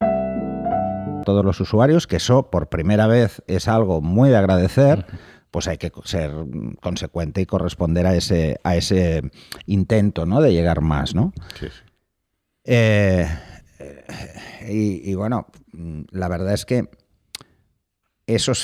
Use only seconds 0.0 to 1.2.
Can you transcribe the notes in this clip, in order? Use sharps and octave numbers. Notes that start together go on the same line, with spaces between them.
C2 E5 F#5
C3 E3 A3
F5
G2 E5 F#5
D3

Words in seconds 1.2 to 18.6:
todos los usuarios, que eso por primera vez es algo muy de agradecer. Pues hay que ser consecuente y corresponder a ese, a ese intento ¿no? de llegar más. ¿no? Eh, y, bueno, la verdad es que esos